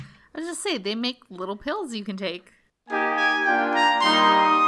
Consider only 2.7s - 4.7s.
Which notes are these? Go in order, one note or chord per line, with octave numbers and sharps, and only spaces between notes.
A#3 D#4 G4 G#5
G#5
A#3 D4 F4 G5
A#5
G3 A#3 D#4 G4 C6
D#6